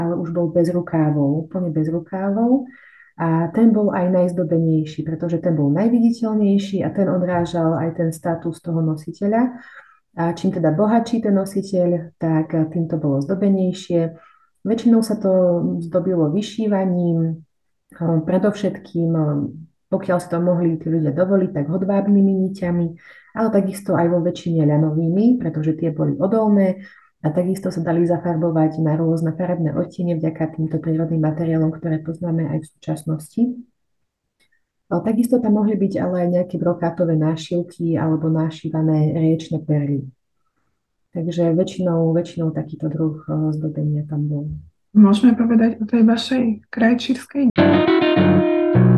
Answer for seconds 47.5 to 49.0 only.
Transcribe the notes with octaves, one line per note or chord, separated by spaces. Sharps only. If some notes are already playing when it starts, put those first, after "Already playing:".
G2 D3 F#3 D4 E4
D#4 F4
E4 F#4
D#4 F4
G2 D3 F#3 D#4 F4
B2 F#3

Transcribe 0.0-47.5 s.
ale už bol bez rukávov, úplne bez rukávov. A ten bol aj najzdobenejší, pretože ten bol najviditeľnejší a ten odrážal aj ten status toho nositeľa. A čím teda bohatší ten nositeľ, tak tým to bolo zdobenejšie. Väčšinou sa to zdobilo vyšívaním, predovšetkým pokiaľ si to mohli tí ľudia dovoliť, tak hodvábnymi niťami, ale takisto aj vo väčšine ľanovými, pretože tie boli odolné a takisto sa dali zafarbovať na rôzne farebné odtiene vďaka týmto prírodným materiálom, ktoré poznáme aj v súčasnosti. Takisto tam mohli byť ale aj nejaké brokátové nášivky alebo nášivané riečne perly. Takže väčšinou, väčšinou takýto druh zdobenia tam bol. Môžeme povedať o tej vašej krajčírskej